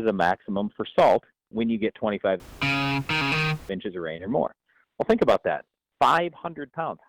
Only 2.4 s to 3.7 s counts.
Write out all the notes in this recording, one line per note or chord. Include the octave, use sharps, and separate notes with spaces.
C#3
D#3
C#3
D#3